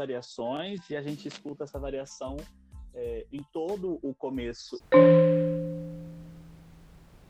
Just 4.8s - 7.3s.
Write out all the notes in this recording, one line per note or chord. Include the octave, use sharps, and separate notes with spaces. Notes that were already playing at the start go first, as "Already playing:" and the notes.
E3 D4 C5